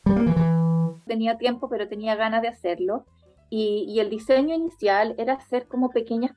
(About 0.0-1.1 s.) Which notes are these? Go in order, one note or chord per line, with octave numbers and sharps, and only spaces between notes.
G3
A#3
E3
E3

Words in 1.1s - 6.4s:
tenía tiempo, pero tenía ganas de hacerlo. Y, el diseño inicial era hacer como pequeñas